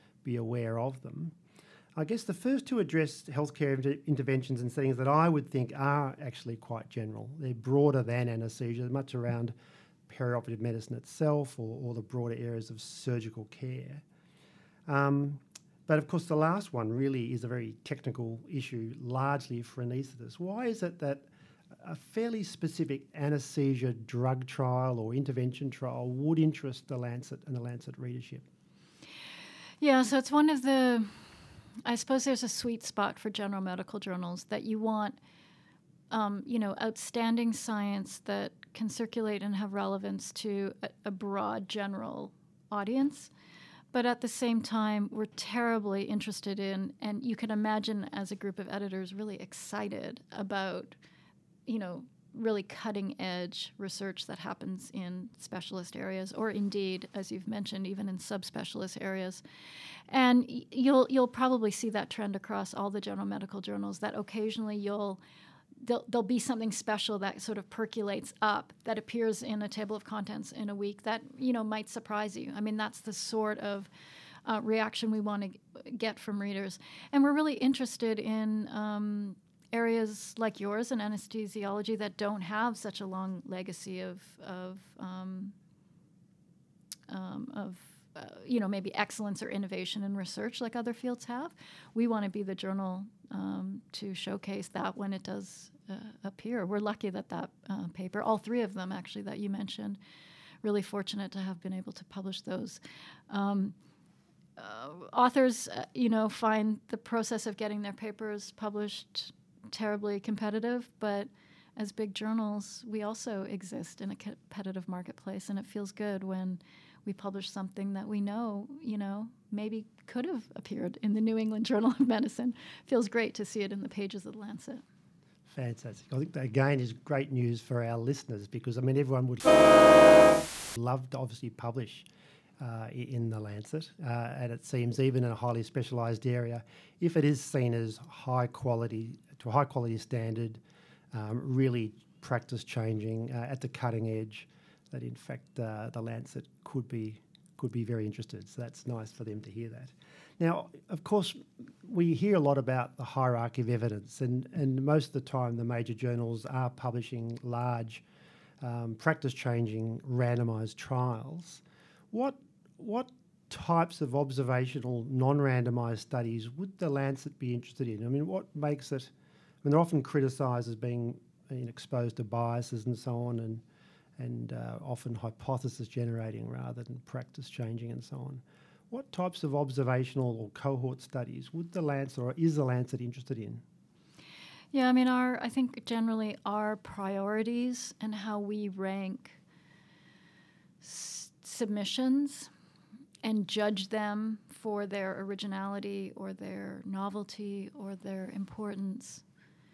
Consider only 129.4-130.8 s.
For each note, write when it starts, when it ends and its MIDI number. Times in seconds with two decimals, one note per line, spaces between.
129.46 130.40 38
129.46 130.40 52
129.46 130.40 60
129.46 130.40 63
129.46 130.40 64
129.46 130.40 75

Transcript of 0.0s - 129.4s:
be aware of them. I guess the first two address healthcare inter- interventions and settings that I would think are actually quite general. They're broader than anaesthesia, much around perioperative medicine itself or, or the broader areas of surgical care. Um, but of course, the last one really is a very technical issue, largely for anaesthetists. Why is it that a fairly specific anaesthesia drug trial or intervention trial would interest the Lancet and the Lancet readership? Yeah, so it's one of the, I suppose there's a sweet spot for general medical journals that you want, um, you know, outstanding science that can circulate and have relevance to a, a broad general audience but at the same time, we're terribly interested in, and you can imagine as a group of editors really excited about, you know, really cutting edge research that happens in specialist areas, or indeed, as you've mentioned, even in subspecialist areas. And you'll you'll probably see that trend across all the general medical journals. That occasionally you'll there'll, there'll be something special that sort of percolates up that appears in a table of contents in a week that you know might surprise you. I mean, that's the sort of uh, reaction we want to get from readers, and we're really interested in. Um, areas like yours in anesthesiology that don't have such a long legacy of of um, um, of uh, you know maybe excellence or innovation in research like other fields have. We want to be the journal um, to showcase that when it does uh, appear. We're lucky that that uh, paper, all three of them actually that you mentioned, really fortunate to have been able to publish those. Um, uh, authors, uh, you know, find the process of getting their papers published terribly competitive, but as big journals, we also exist in a competitive marketplace, and it feels good when we publish something that we know, you know, maybe could have appeared in the New England Journal of Medicine. Feels great to see it in the pages of the Lancet. Fantastic. I think that again is great news for our listeners because I mean everyone would